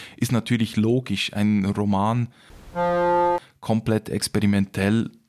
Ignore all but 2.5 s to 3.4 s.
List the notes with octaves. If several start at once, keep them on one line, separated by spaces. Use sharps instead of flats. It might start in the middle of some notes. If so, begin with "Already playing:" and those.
F3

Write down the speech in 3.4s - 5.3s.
komplett experimentell